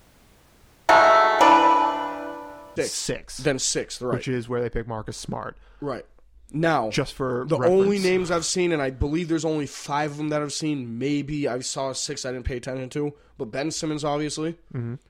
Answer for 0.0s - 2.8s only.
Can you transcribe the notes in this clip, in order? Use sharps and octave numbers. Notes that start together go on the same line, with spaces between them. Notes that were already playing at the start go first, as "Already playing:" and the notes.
G#3 A3 D#4 F#4
E3 D4 B4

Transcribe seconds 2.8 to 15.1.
than six. Then sixth, right. Which is where they pick Marcus Smart. Right. Now, Just for the reference. only names I've seen, and I believe there's only five of them that I've seen. Maybe I saw six I didn't pay attention to, but Ben Simmons, obviously, Mm-hmm.